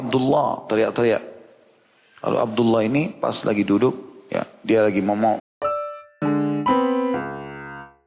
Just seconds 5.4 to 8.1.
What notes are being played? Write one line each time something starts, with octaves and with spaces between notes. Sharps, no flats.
D5 E6
D3 G#3
B3 C4 B5
C#2